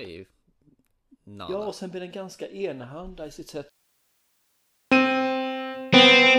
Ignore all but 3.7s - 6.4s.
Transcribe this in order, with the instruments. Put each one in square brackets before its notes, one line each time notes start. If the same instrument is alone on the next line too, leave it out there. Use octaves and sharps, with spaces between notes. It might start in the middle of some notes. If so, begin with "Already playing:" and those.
[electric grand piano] C4 D#7
[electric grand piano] B3 [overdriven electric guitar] C4